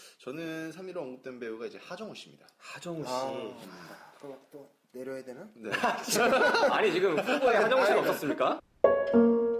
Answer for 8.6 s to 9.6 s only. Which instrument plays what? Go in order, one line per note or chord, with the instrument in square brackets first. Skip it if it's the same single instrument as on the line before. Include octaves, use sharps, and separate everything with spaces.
[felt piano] C#5
A#3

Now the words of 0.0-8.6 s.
저는 3위로 언급된 배우가 이제 하정우 씨입니다. 하정우 씨. 아, 그럼 또 내려야 되나? 네. 아니 지금 후보에 하정우 씨는 없었습니까?